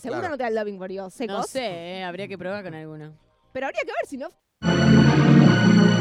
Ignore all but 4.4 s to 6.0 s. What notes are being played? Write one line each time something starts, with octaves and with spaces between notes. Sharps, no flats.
E2 C#3 F3 A3 F#6
D3 F#3 A#3 D#4
A#2 F3 G#3 F#6